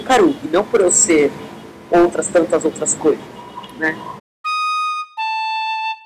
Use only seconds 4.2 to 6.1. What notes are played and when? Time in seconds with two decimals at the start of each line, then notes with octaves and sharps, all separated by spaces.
4.45 D#6
5.17 A5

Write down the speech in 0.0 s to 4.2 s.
Caru, e não por eu ser outras tantas outras coisas, né?